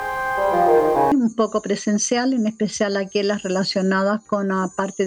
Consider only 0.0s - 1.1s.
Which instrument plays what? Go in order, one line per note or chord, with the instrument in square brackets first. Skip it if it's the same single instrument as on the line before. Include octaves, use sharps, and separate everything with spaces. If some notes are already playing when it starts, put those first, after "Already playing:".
Already playing: [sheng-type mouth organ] G#4 C5 G5
[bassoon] G3
F3
D#3
D#3
[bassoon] C#3 [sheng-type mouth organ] G#4 D#5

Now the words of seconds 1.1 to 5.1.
um pouco presencial, em especial aquelas relacionadas com a parte